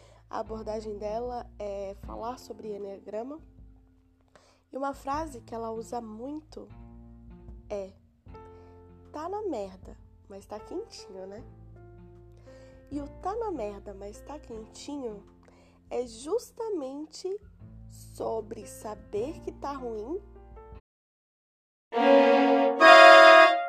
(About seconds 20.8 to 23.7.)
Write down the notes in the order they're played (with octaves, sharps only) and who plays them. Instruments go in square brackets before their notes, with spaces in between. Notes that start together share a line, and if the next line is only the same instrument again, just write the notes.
[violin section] A#3 B3 C#4
[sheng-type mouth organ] E4 F#4 D#6 [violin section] C#5 D#5 F5